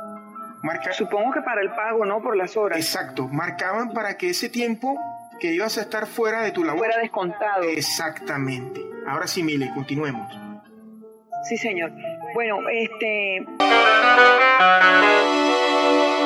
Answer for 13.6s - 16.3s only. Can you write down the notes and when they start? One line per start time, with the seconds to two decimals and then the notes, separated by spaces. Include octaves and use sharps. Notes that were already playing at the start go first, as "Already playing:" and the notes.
Already playing: D4 G4 C5 D#5 F#5
13.70 A#3
13.85 A3
14.01 B3
14.17 B3
14.38 C4
14.59 F#3
14.80 F#3 D4 F#4 B4 E5
15.01 G#3